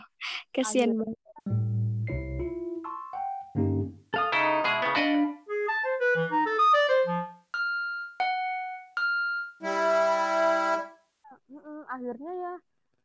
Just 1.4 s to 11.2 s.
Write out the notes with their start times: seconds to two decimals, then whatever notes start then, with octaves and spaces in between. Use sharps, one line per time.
1.46 A2 G3
2.07 C2 C3 E4 C#5 C7
2.39 E4 F4
2.84 A5 C6 C#6 E6
3.13 F#5 G5
3.55 G2 D3 A#3 C#4 D#4 G4
4.14 A4 F5 D#6
4.32 C#3 D#4 E4 A4
4.64 B2 G#3 E4 G#4
4.82 C#3 B3
4.95 D4 F#4 D5 D#5 F5 B5
5.49 G#4
5.68 A5
5.85 C5
6.00 B4
6.16 E3
6.31 D#4
6.46 A4
6.59 D#6
6.74 D5
6.89 C5
7.06 F3
7.54 F6
8.20 F#5
8.97 F6
9.63 G3 E4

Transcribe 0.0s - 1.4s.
kasihan banget.